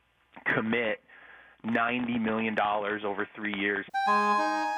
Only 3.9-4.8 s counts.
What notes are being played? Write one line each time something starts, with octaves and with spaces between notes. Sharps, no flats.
G5
G#3 G#5
D#4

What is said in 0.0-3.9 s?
commit 90 million dollars over three years?